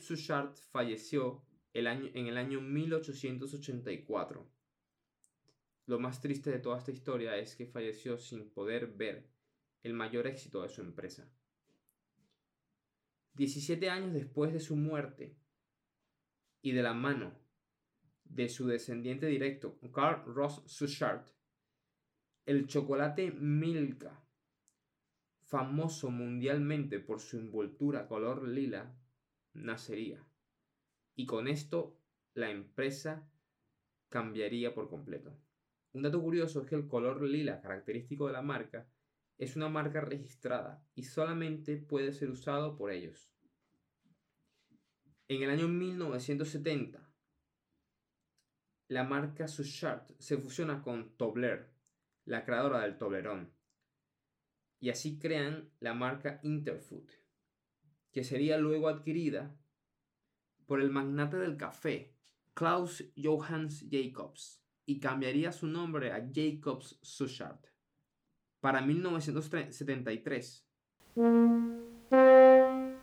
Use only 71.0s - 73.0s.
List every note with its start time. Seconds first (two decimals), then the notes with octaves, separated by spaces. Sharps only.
71.17 A#3
72.12 C4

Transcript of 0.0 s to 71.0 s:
Suchard falleció en el año 1884. Lo más triste de toda esta historia es que falleció sin poder ver el mayor éxito de su empresa. 17 años después de su muerte y de la mano de su descendiente directo, Carl Ross Suchard, el chocolate Milka, famoso mundialmente por su envoltura color lila, nacería. Y con esto la empresa cambiaría por completo. Un dato curioso es que el color lila característico de la marca es una marca registrada y solamente puede ser usado por ellos. En el año 1970, la marca Suchard se fusiona con Tobler, la creadora del Toblerón, y así crean la marca Interfood que sería luego adquirida por el magnate del café, Klaus Johannes Jacobs, y cambiaría su nombre a Jacobs Suchard. Para 1973